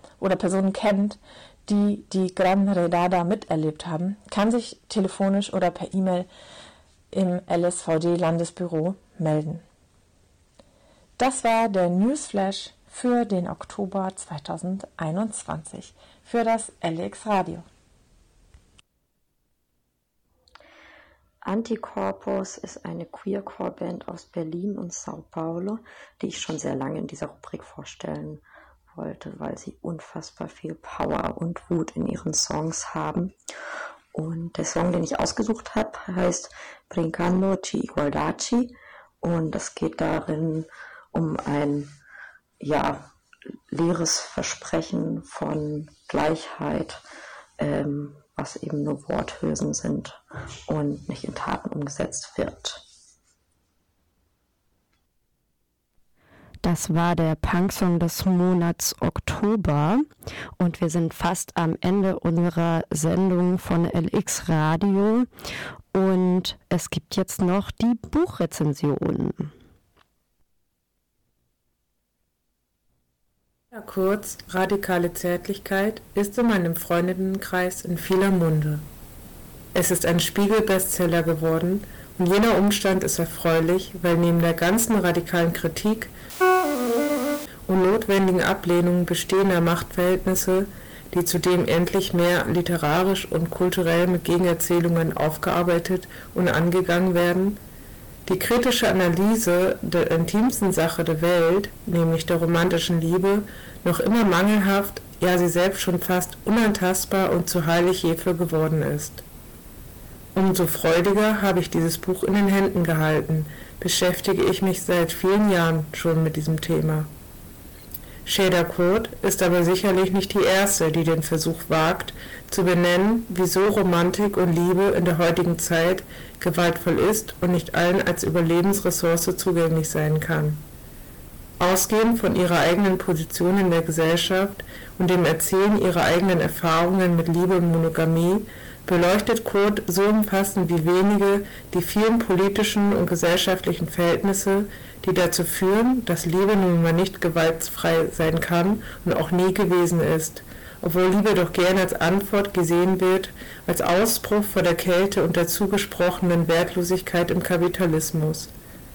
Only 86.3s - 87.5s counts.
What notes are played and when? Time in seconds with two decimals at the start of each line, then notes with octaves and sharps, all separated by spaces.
86.41 F#4
86.64 D4
86.75 B3
86.87 A#3
86.98 D4
87.09 D4
87.17 B3
87.24 D4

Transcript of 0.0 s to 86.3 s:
oder Personen kennt, die die Gran Redada miterlebt haben, kann sich telefonisch oder per E-Mail im LSVD-Landesbüro melden. Das war der Newsflash für den Oktober 2021 für das LX Radio. Anticorpus ist eine Queercore-Band aus Berlin und Sao Paulo, die ich schon sehr lange in dieser Rubrik vorstellen wollte, weil sie unfassbar viel Power und Wut in ihren Songs haben. Und der Song, den ich ausgesucht habe, heißt Brincando Chi Igualdachi und es geht darin um ein ja, leeres Versprechen von Gleichheit, ähm, was eben nur Worthülsen sind und nicht in Taten umgesetzt wird. Das war der Punksong des Monats Oktober und wir sind fast am Ende unserer Sendung von LX Radio und es gibt jetzt noch die Buchrezension. Ja, kurz, radikale Zärtlichkeit ist in meinem Freundinnenkreis in vieler Munde. Es ist ein Spiegel-Bestseller geworden und jener Umstand ist erfreulich, weil neben der ganzen radikalen Kritik